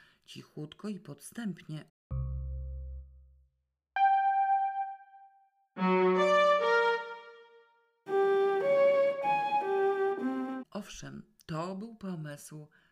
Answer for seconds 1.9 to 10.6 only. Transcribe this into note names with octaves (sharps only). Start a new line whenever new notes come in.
C2
G5
F#3
D5
A#4
G4
C#5
G#5
G4
C4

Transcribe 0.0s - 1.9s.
cichutko i podstępnie.